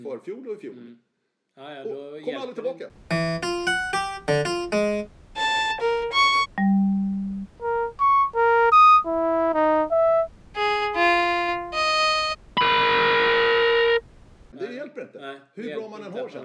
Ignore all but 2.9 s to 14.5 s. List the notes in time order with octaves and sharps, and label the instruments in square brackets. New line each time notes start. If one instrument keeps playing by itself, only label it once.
[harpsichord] E3
F4
F#5
G4
D3
F4
G#3
[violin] A5
A#4
C#6
[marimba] G3
[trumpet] A#4
C#6
A#4
D#6
E4
D#4
E5
[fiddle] G#4
F4
D#5
[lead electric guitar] A#4 B5